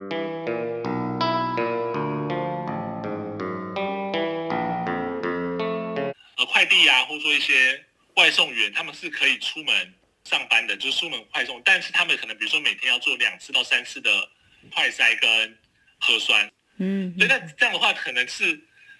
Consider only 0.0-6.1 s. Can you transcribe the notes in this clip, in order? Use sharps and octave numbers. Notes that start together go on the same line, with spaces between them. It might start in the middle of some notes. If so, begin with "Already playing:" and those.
Already playing: G2
E3
A#2
B1
E4
A#2
D2
F3
A1
G#2
F#2
G3
E3
A#1
F2
F2
A3
C#3